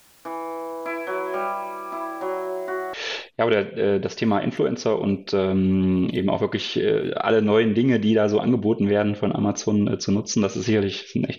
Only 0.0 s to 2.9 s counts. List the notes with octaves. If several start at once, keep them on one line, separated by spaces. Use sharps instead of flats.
E3
E4
F#3
G3
E4
F#3
F#4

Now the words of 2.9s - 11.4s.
Ja, aber äh, das Thema Influencer und ähm, eben auch wirklich äh, alle neuen Dinge, die da so angeboten werden von Amazon äh, zu nutzen, das ist sicherlich sind echt